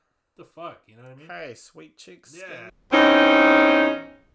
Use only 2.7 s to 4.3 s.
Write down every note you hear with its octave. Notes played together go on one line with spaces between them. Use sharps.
E2 C4 C#4 D#4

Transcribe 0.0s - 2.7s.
the fuck? You know what I mean? Hey, sweet chicks, give Yeah.